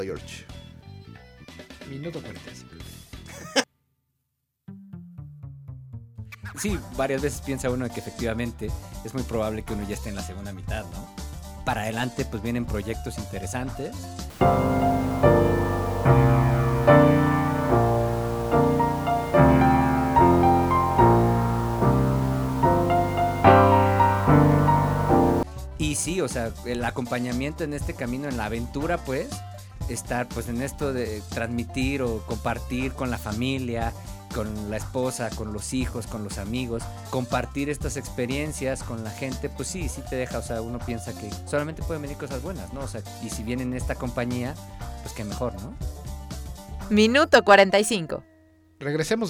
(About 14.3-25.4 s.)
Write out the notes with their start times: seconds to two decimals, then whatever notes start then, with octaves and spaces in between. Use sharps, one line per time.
14.41 G1 F2 C3 G3 C4 F5
14.82 F5
15.23 G1 F2 D3 F3 A#3 D5
16.05 C2 A#2 A#3
16.87 F2 D3 A#3 D4 D5
17.69 A#1 A#2 A#3
18.52 F2 D3 A#3 D4 F5
18.79 A#5
19.07 F5
19.34 D2 C3 F3 D5
19.61 G5
20.16 F1 F2 F3 A#5
20.43 G5
20.71 C6
20.98 A#1 A#2 F3 A#5
21.81 C2 C3 G3 A#3 D4
22.62 G1 G2 F3 C4 A#5
22.90 F5
23.17 F5
23.44 G2 G3 C4 G5
23.72 A#5
24.00 A#5
24.27 G1 F2 D3 A#3 D4
24.68 A#5
25.09 F1 F2 F3 A#3 D4 G5